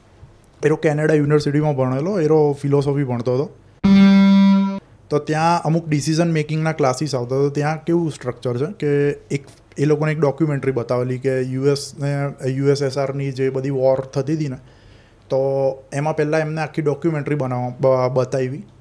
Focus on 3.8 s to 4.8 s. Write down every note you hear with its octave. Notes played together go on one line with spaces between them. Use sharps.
G3